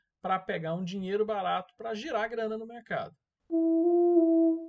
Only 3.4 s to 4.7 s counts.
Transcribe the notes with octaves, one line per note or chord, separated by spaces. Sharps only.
E4
F4
E4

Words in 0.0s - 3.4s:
para pegar um dinheiro barato para girar grana no mercado.